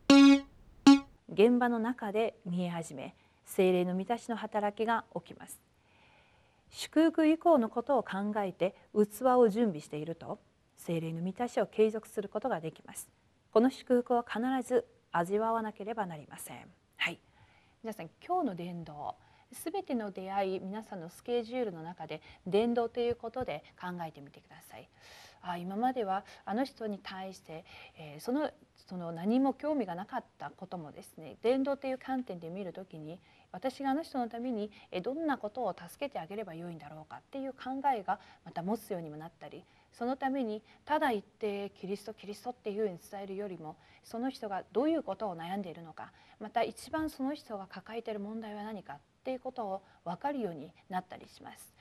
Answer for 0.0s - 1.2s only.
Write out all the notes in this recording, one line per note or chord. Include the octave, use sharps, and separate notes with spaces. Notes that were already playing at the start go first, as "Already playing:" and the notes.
C#4
C#4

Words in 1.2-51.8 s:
現場の中で見え始め精霊の満たしの働きが起きます。祝福以降のことを考えて器を準備していると精霊の満たしを継続することができます。この祝福を必ず味わわなければなりません。はい。皆さん今日の伝道すべての出会い皆さんのスケジュールの中で伝道ということで考えてみてください。あ今まではあの人に対して、えー、そのその何も興味がなかったこともですね伝道という観点で見る時に私があの人のためにどんなことを助けてあげればよいんだろうかっていう考えがまた持つようにもなったりそのためにただ言ってキリストキリストっていうふうに伝えるよりもその人がどういうことを悩んでいるのかまた一番その人が抱えている問題は何かっていうことを分かるようになったりします。